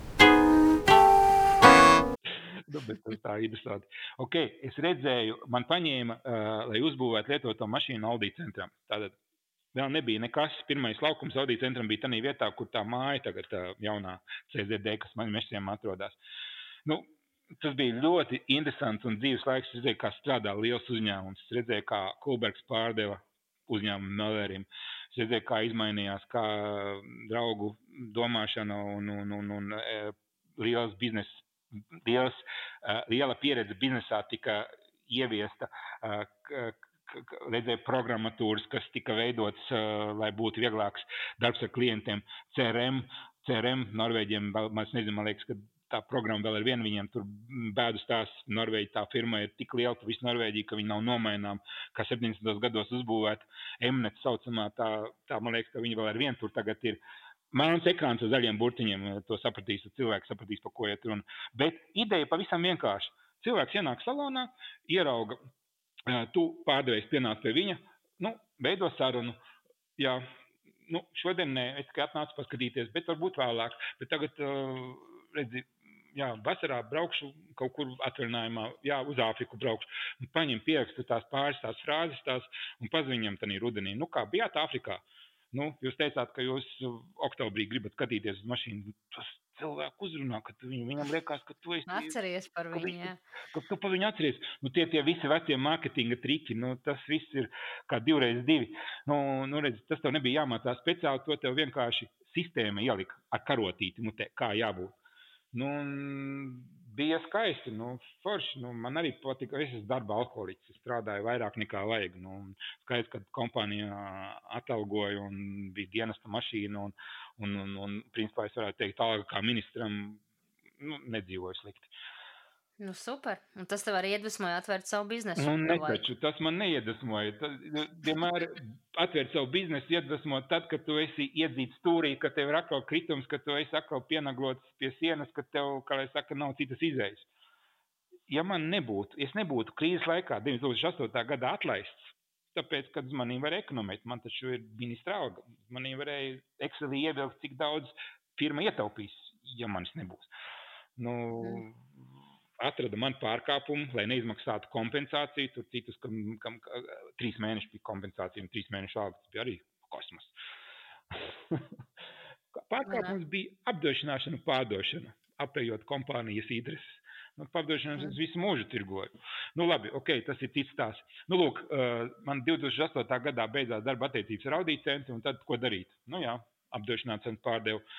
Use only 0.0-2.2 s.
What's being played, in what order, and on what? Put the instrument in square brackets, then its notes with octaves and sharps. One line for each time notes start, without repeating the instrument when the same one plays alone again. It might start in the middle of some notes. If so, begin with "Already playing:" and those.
[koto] B3 G#4 C5 [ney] D#4
[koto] A3 G4 [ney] G5
[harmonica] E3 C#5 [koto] A#3 B3 C#4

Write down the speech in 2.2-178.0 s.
nu, bet tas tā ir interesanti. Okay, es redzēju, man paņēma, uh, lai uzbūvētu lietoto mašīnu Audi centram. Tātad vēl nebija nekas. Pirmais laukums Audi centram bija tajā vietā, kur tā māja tagad tā jaunā CZD, kas man mežiem atrodas. Nu, tas bija ļoti interesants un dzīves laiks. Es redzēju, kā strādā liels uzņēmums. Es redzēju, kā Kulbergs pārdeva uzņēmumu Mellerim. Es redzēju, kā izmainījās kā draugu domāšana un, un, un, un e, liels biznesa, liels, e, liela pieredze biznesā tika ieviesta. E, redzēju programmatūras, kas tika veidotas, lai būtu vieglāks darbs ar klientiem. CRM, CRM Norvēģiem, man, nezinu, man liekas, ka tā programma vēl ar vienu viņiem tur bēdu stāsts. Norvēģija tā firma ir tik liela, ka visu Norvēģiju, ka viņi nav nomainām, kā 70. gados uzbūvēta Mnet saucamā, tā, tā man liekas, ka viņi vēl ar vienu tur tagad ir. Melns ekrāns ar zaļiem burtiņiem, to sapratīs, cilvēks sapratīs, par ko iet runa. Bet ideja pavisam vienkārši. Cilvēks ienāk salonā, ierauga, tu pārdevējs pienāc pie viņa, nu, veido sarunu. Jā, nu, šodien nē, es tikai atnācu paskatīties, bet varbūt vēlāk. Bet tagad, redzi, jā, vasarā braukšu kaut kur atvaļinājumā, jā, uz Āfriku braukšu. Paņem pierakstu tās pāris tās frāzes tās un paziņam tanī rudenī. Nu, kā bijāt Āfrikā? Nu, jūs teicāt, ka jūs oktobrī gribat skatīties uz mašīnu. Tas cilvēku uzrunā, ka viņu, viņam liekas, ka tu esi. Atceries par viņu, viņu jā. Ka tu par viņu atceries. Nu, tie, tie visi vecie mārketinga triki, nu, tas viss ir kā divreiz divi. Nu, nu, redz, tas tev nebija jāmācās speciāli, to tev vienkārši sistēma ielika ar karotīti, nu, te, kā jābūt. Nu, bija skaisti. Nu, forši, nu, man arī patika, es esmu darba alkoholiķis. Es strādāju vairāk nekā vajag. Nu, skaisti, kad kompānija atalgoja un bija dienesta mašīna. Un, un, un, un principā es varētu teikt, tā kā ministram nu, nedzīvoju slikti. Uh, Nu, super. Un tas tev arī iedvesmoja atvērt savu biznesu. Nu, netaču, tas man neiedvesmoja. Tas, vienmēr atvērt savu biznesu iedvesmo tad, kad tu esi iedzīts stūrī, ka tev ir atkal kritums, ka tu esi atkal pienaglots pie sienas, ka tev, kā lai saka, nav citas izējas. Ja man nebūtu, es nebūtu krīzes laikā 2008. gadā atlaists, tāpēc, kad uz maniem var ekonomēt, man taču ir ministra alga. Maniem varēja Excelī ievilkt, cik daudz firma ietaupīs, ja manis nebūs. Nu, mm atrada man pārkāpumu, lai neizmaksātu kompensāciju. Tur citus, kam, kam trīs mēneši bija kompensācija un trīs mēnešu alga. Tas bija arī kosmos. Pārkāpums bija apdrošināšana un pārdošana, apējot kompānijas intereses. Nu, Pārdošanas es visu mūžu tirgoju. Nu, labi, ok, tas ir cits tās. Nu, lūk, uh, man 2008. gadā beidzās darba attiecības ar audīt centru, un tad ko darīt? Nu, jā, apdrošināšanas pārdevu.